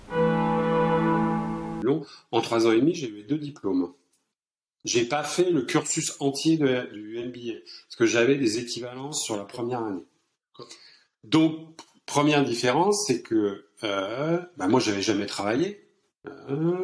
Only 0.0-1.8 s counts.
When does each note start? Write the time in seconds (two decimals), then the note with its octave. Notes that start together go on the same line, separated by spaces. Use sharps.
0.11 E3 A3 D4 B4
0.59 B4